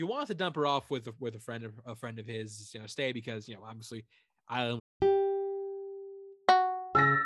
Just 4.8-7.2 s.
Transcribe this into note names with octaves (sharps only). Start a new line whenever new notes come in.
G4
F#4
C#3 G#4 E6 A6 A#6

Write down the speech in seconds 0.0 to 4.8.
wants to dump her off with with a friend of a friend of his, you know, stay because you know obviously island